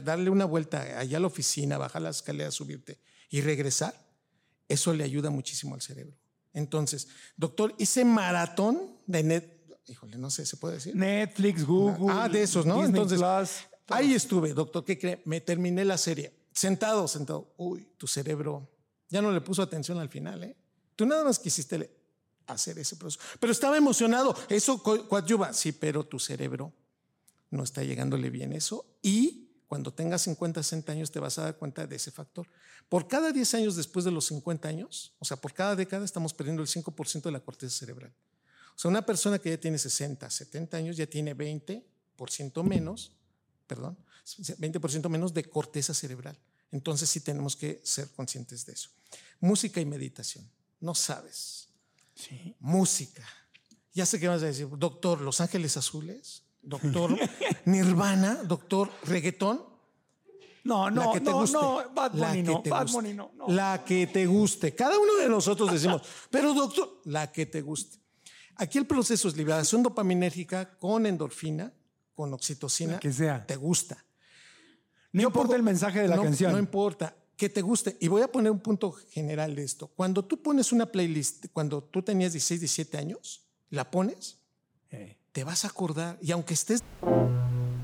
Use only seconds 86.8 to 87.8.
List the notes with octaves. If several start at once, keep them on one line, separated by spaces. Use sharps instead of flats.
B2 F3 G#3 C4 E4